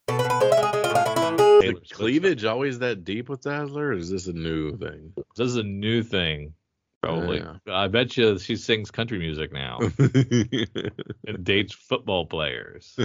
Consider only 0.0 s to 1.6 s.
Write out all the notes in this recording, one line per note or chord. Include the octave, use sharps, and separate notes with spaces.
B2 A4
B4
B2
B4
G#3 C5
E5
G#3
G#4
G#3 G#4
F4
A2
F4
A2 E4
E4
E3
G#3 G#4